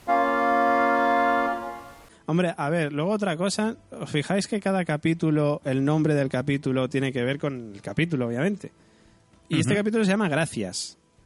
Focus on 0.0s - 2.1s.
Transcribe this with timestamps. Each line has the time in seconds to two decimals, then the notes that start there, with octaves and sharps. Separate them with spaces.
0.08 A#3 C#4 F4 F5